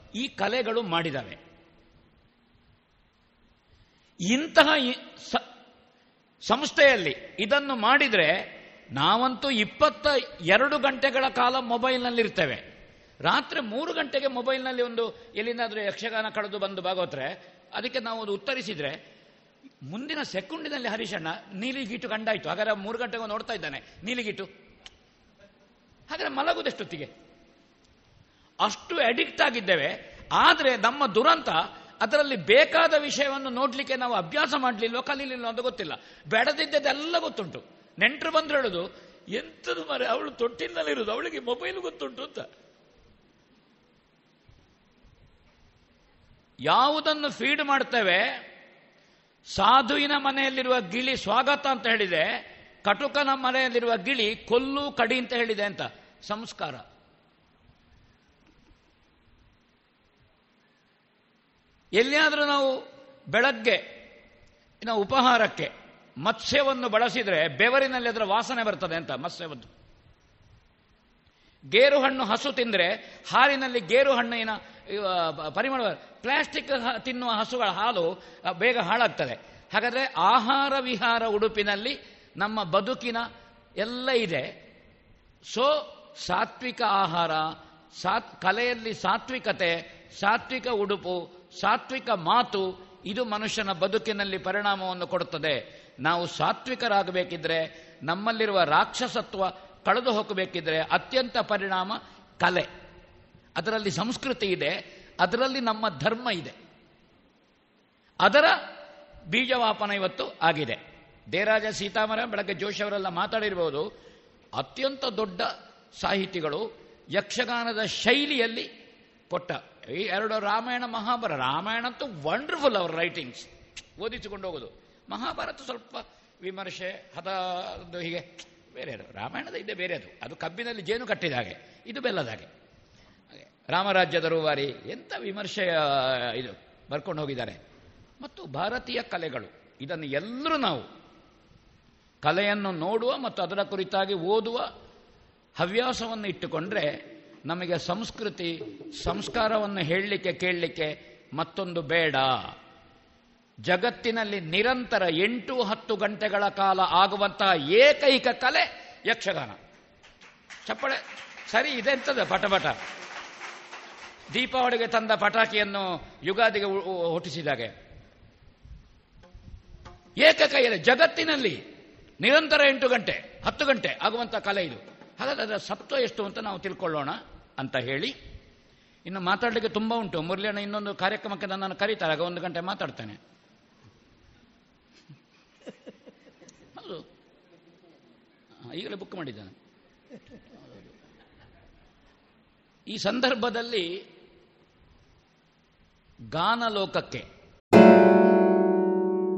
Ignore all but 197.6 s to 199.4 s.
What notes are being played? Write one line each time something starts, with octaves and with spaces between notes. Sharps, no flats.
F#3 G3 A3 E4 F4 G#4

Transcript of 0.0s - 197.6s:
ಈ ಕಲೆಗಳು ಮಾಡಿದವೆ. ಇಂತಹ ಸಂಸ್ಥೆಯಲ್ಲಿ ಇದನ್ನು ಮಾಡಿದರೆ ನಾವಂತೂ ಇಪ್ಪತ್ತ ಎರಡು ಗಂಟೆಗಳ ಕಾಲ ಮೊಬೈಲ್ನಲ್ಲಿರ್ತೇವೆ. ರಾತ್ರಿ ಮೂರು ಗಂಟೆಗೆ ಮೊಬೈಲ್ನಲ್ಲಿ ಒಂದು ಎಲ್ಲಿಂದಾದರೂ ಯಕ್ಷಗಾನ ಕಳೆದು ಬಂದು ಭಾಗವತ್ರೆ, ಅದಕ್ಕೆ ನಾವು ಉತ್ತರಿಸಿದ್ರೆ ಮುಂದಿನ ಸೆಕೆಂಡಿನಲ್ಲಿ ಹರೀಶಣ್ಣ ನೀಲಿಗೀಟು ಕಂಡಾಯ್ತು. ಹಾಗಾದ್ರೆ ಮೂರು ಗಂಟೆಗೆ ನೋಡ್ತಾ ಇದ್ದಾನೆ. ನೀಲಿಗೀಟು. ಹಾಗಾದ್ರೆ ಮಲಗುದೆಷ್ಟೊತ್ತಿಗೆ. ಅಷ್ಟು ಅಡಿಕ್ಟ್ ಆಗಿದ್ದೇವೆ. ಆದರೆ ನಮ್ಮ ದುರಂತ ಅದರಲ್ಲಿ ಬೇಕಾದ ವಿಷಯವನ್ನು ನೋಡ್ಲಿಕ್ಕೆ ನಾವು ಅಭ್ಯಾಸ ಮಾಡಲಿಲ್ವೋ, ಕಲೀಲಿಲ್ವೋ ಅಂತ ಗೊತ್ತಿಲ್ಲ. ಬೆಳೆದಿದ್ದೆಲ್ಲ ಗೊತ್ತುಂಟು. ನೆಂಟರು ಬಂದ್ರೆ ಹೇಳುದು ಎಂಥದ್ದು ಮರೆ, ಅವಳು ಇರೋದು ಅವಳಿಗೆ ಮೊಬೈಲ್ ಗೊತ್ತುಂಟು ಅಂತ. ಯಾವುದನ್ನು ಫೀಡ್ ಮಾಡ್ತೇವೆ ಸಾಧುವಿನ ಮನೆಯಲ್ಲಿರುವ ಗಿಳಿ ಸ್ವಾಗತ ಅಂತ ಹೇಳಿದೆ, ಕಟುಕನ ಮನೆಯಲ್ಲಿರುವ ಗಿಳಿ ಕೊಲ್ಲು ಕಡಿ ಅಂತ ಹೇಳಿದೆ ಅಂತ. ಸಂಸ್ಕಾರ. ಎಲ್ಲಿಯಾದರೂ ನಾವು ಬೆಳಗ್ಗೆ ನಾವು ಉಪಹಾರಕ್ಕೆ ಮತ್ಸ್ಯವನ್ನು ಬಳಸಿದರೆ ಬೆವರಿನಲ್ಲಿ ಅದರ ವಾಸನೆ ಬರ್ತದೆ ಅಂತ ಮತ್ಸ್ಯವದ್ದು ಗೇರು ಹಣ್ಣು ಹಸು ತಿಂದರೆ ಹಾಲಿನಲ್ಲಿ ಗೇರು ಹಣ್ಣಿನ ಪರಿಮಳ ಪ್ಲಾಸ್ಟಿಕ್ ತಿನ್ನುವ ಹಸುಗಳ ಹಾಲು ಬೇಗ ಹಾಳಾಗ್ತದೆ. ಹಾಗಾದರೆ ಆಹಾರ ವಿಹಾರ ಉಡುಪಿನಲ್ಲಿ ನಮ್ಮ ಬದುಕಿನ ಎಲ್ಲ ಇದೆ. ಸೊ, ಸಾತ್ವಿಕ ಆಹಾರ, ಸಾತ್, ಕಲೆಯಲ್ಲಿ ಸಾತ್ವಿಕತೆ, ಸಾತ್ವಿಕ ಉಡುಪು, ಸಾತ್ವಿಕ ಮಾತು, ಇದು ಮನುಷ್ಯನ ಬದುಕಿನಲ್ಲಿ ಪರಿಣಾಮವನ್ನು ಕೊಡುತ್ತದೆ. ನಾವು ಸಾತ್ವಿಕರಾಗಬೇಕಿದ್ರೆ, ನಮ್ಮಲ್ಲಿರುವ ರಾಕ್ಷಸತ್ವ ಕಳೆದು ಹೋಗಬೇಕಿದ್ರೆ ಅತ್ಯಂತ ಪರಿಣಾಮ ಕಲೆ. ಅದರಲ್ಲಿ ಸಂಸ್ಕೃತಿ ಇದೆ, ಅದರಲ್ಲಿ ನಮ್ಮ ಧರ್ಮ ಇದೆ. ಅದರ ಬೀಜವಾಪನ ಇವತ್ತು ಆಗಿದೆ. ದೇರಾಜ ಸೀತಾಮರ ಬೆಳಗ್ಗೆ ಜೋಶಿ ಅವರೆಲ್ಲ ಮಾತಾಡಿರ್ಬೋದು, ಅತ್ಯಂತ ದೊಡ್ಡ ಸಾಹಿತಿಗಳು ಯಕ್ಷಗಾನದ ಶೈಲಿಯಲ್ಲಿ ಕೊಟ್ಟ ಈ ಎರಡು ರಾಮಾಯಣ ಮಹಾಭಾರತ, ರಾಮಾಯಣ ಅಂತೂ ವಂಡರ್ಫುಲ್ ಅವರ್ ರೈಟಿಂಗ್ಸ್ ಓದಿಸಿಕೊಂಡು ಹೋಗೋದು. ಮಹಾಭಾರತ ಸ್ವಲ್ಪ ವಿಮರ್ಶೆ ಅದು ಹೀಗೆ, ಬೇರೆ ಅದು. ರಾಮಾಯಣದ ಇದೆ ಬೇರೆ ಅದು. ಅದು ಕಬ್ಬಿನಲ್ಲಿ ಜೇನು ಕಟ್ಟಿದ ಹಾಗೆ, ಇದು ಬೆಲ್ಲದ ಹಾಗೆ. ರಾಮರಾಜ್ಯದ ರೂವಾರಿ ಎಂಥ ವಿಮರ್ಶೆಯ ಇದು ಬರ್ಕೊಂಡು ಹೋಗಿದ್ದಾರೆ. ಮತ್ತು ಭಾರತೀಯ ಕಲೆಗಳು, ಇದನ್ನು ಎಲ್ಲರೂ ನಾವು ಕಲೆಯನ್ನು ನೋಡುವ ಮತ್ತು ಅದರ ಕುರಿತಾಗಿ ಓದುವ ಹವ್ಯಾಸವನ್ನು ಇಟ್ಟುಕೊಂಡ್ರೆ ನಮಗೆ ಸಂಸ್ಕೃತಿ, ಸಂಸ್ಕಾರವನ್ನು ಹೇಳಲಿಕ್ಕೆ ಕೇಳಲಿಕ್ಕೆ ಮತ್ತೊಂದು ಬೇಡ. ಜಗತ್ತಿನಲ್ಲಿ ನಿರಂತರ ಎಂಟು ಹತ್ತು ಗಂಟೆಗಳ ಕಾಲ ಆಗುವಂತಹ ಏಕೈಕ ಕಲೆ ಯಕ್ಷಗಾನ. ಚಪ್ಪಳೆ, ಸರಿ, ಇದೆಂತದ ಪಟಪಟ? ದೀಪಾವಳಿಗೆ ತಂದ ಪಟಾಕಿಯನ್ನು ಯುಗಾದಿಗೆ ಹುಟ್ಟಿಸಿದಾಗೆ. ಏಕಕೈಯಲ್ಲಿ ಜಗತ್ತಿನಲ್ಲಿ ನಿರಂತರ ಎಂಟು ಗಂಟೆ, ಹತ್ತು ಗಂಟೆ ಆಗುವಂಥ ಕಲೆ ಇದು. ಹಾಗಾದ್ರೆ ಅದರ ಸತ್ವ ಎಷ್ಟು ಅಂತ ನಾವು ತಿಳ್ಕೊಳ್ಳೋಣ ಅಂತ ಹೇಳಿ. ಇನ್ನು ಮಾತಾಡಲಿಕ್ಕೆ ತುಂಬ ಉಂಟು. ಮುರಳಿಯಣ್ಣ ಇನ್ನೊಂದು ಕಾರ್ಯಕ್ರಮಕ್ಕೆ ನನ್ನನ್ನು ಕರೀತಾರೆ, ಆಗ ಒಂದು ಗಂಟೆ ಮಾತಾಡ್ತೇನೆ. ಹೌದು. ಈಗಲೇ ಬುಕ್ ಮಾಡಿದ್ದಾನೆ. ಈ ಸಂದರ್ಭದಲ್ಲಿ ಗಾನಲೋಕಕ್ಕೆ,